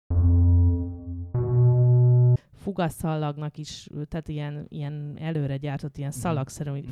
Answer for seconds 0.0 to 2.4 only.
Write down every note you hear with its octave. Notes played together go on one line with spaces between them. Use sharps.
F2
B2